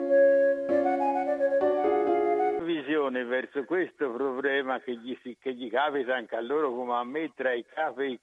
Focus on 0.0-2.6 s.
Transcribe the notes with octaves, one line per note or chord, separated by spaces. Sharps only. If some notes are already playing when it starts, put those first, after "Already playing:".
Already playing: C#4 F4
C#5
C#4 F4 D5
F#5
G#5
F#5
D5
C#5
C#5
D4 F#4 D5
F#5
F4 G#4
F#5
F4 G#4 F5
F5
F#5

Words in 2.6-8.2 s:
visione verso questo problema che gli, che gli capita anche a loro come a me tra il capo e il